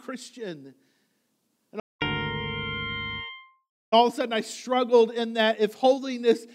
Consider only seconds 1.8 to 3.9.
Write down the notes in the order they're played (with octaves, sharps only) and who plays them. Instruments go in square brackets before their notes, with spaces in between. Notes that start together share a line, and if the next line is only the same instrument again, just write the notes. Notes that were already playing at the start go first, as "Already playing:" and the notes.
[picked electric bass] G#1 D2 D3 [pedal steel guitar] A#4 [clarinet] C6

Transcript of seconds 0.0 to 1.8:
Christian. And